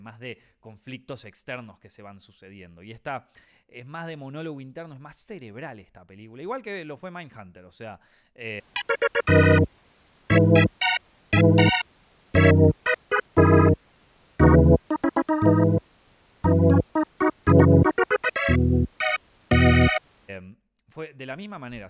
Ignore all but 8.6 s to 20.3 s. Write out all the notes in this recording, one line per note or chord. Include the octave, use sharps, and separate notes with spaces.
G#5 B5
A#4 C#5
A#4 C#5
A#4 C#5
F#2 D#3 B4 D#5
G#2 E3 C#5 E5
E5 G#5
F#5 A#5
G#2 E3 E5 G#5
F#5 A#5
F#2 D#3 C#5 E5
B4 D#5
G#4 B4
F#2 D#3 E4 G#4
D#2 C#3 E3 D#4 F#4
D#4
C#4 E4
C#4 E4
D#4
G#2 E3
F#2 E3 D#4
C#4
D#4
D#4 F#4
F#2 C#3 E3 E4 G#4
D#4 F#4
D#4 F#4
F#4 A#4
G#4 B4
B4 D#5
C#5 E5
E2 B2
D#5 F#5
E2 B2 D#5 F#5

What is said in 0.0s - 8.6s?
Más de conflictos externos que se van sucediendo. Y esta es más de monólogo interno, es más cerebral esta película. Igual que lo fue Mindhunter, o sea,